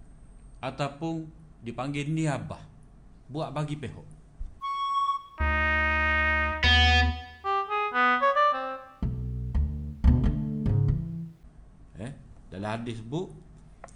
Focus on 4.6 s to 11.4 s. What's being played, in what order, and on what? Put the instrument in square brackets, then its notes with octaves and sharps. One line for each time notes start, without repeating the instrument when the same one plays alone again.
[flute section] C#6
[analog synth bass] D2 [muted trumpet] D#4
[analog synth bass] D#2 [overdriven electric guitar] B3
[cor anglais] G4
G#4
B3
C#5
D5
C4
[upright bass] B1
D2
D2 B2
D3 A3
G#2 C#3
E3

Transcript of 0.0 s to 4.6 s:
ataupun dipanggil niabah buat bagi pihak